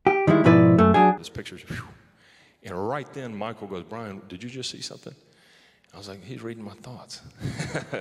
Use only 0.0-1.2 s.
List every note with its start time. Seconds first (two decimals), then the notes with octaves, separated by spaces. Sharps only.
0.07 G4
0.27 D#3 G3 G#3 E4
0.44 G#2 B2 F3 E4 B4 D5
0.78 F#2 A3
0.94 F#3 D4 G#4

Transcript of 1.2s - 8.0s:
This picture's, whew, and right then, Michael goes, Brian, did you just see something? I was like, he's reading my thoughts.